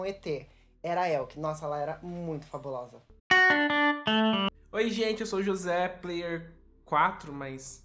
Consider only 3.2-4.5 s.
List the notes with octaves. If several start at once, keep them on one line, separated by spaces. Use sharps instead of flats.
F#4
D4
D4
A3
G3